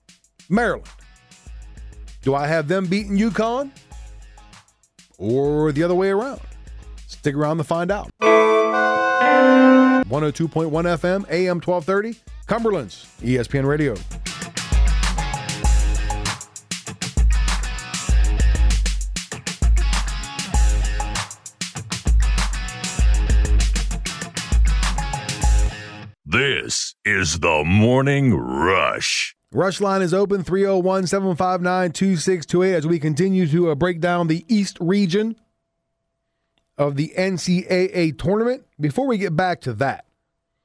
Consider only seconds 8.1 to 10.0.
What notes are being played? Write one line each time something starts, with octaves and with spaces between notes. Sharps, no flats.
A3 E4 A4 B4 D6
C5 F#5
B3 C4 D4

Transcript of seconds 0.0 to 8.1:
Maryland. Do I have them beating UConn or the other way around? Stick around to find out.